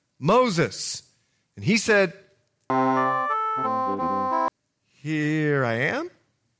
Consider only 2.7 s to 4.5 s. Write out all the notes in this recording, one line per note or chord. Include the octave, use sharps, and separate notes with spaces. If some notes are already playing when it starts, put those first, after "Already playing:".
Already playing: C3 C4
D5
A4
C3
A2 C4
G2
E2 C4
G2
E4